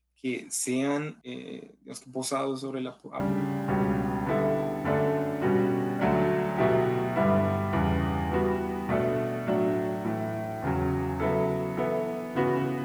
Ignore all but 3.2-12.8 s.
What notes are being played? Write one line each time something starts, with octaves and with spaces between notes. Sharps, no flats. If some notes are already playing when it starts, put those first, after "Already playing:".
Already playing: D2 C#3 G3 D4
C#2 B2 G3 C#4
D3 G3 B3 E4 A4
F#2 D3 A3 D4 A4
B2 G3 C#4 F#4
D2 D3 F#3 A3 D4
B2 F#3 A3 E4 G4
G2 D3 G3 B3 E4
E2 C#3 E3 G3
E3 G3 B3 F#4
B2 A3 D4 A4
A2 F#3 A3 D4 F#4
A2 E3 A3
E2 C#3 F#3
C#3 F#3 B3 E4 A4
E3 B3 E4 A4
C#3 E3 B3 F#4